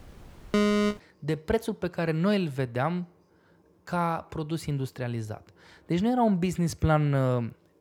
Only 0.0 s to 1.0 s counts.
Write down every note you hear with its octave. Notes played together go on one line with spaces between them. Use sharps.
G#3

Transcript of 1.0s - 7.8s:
de prețul pe care noi îl vedeam ca produs industrializat. Deci nu era un business plan uh,